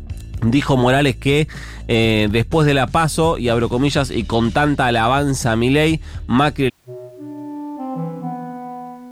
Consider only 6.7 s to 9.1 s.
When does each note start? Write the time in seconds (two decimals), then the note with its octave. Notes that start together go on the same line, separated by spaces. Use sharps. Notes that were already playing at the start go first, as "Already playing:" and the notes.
6.87 B2
7.19 D4
7.78 C4
7.96 E3
8.22 B3